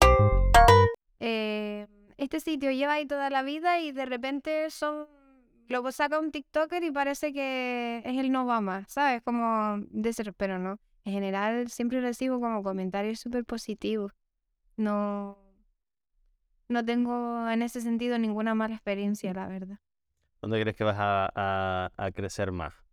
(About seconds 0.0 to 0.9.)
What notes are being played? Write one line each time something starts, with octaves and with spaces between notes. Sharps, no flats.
B1 G4 C5
G#2
F#1
D1 A#3 C#6
G2 A#4 B4